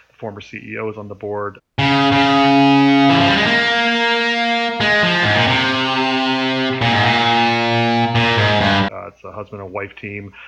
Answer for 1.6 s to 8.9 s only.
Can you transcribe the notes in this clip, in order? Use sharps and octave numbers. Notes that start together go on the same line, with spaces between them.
C#3
C#3
E3
F3
G3
G#3
A#3
G#3
F3
G#2
A#2
C3
A#2
G#2
A#2
A#2
G#2
G2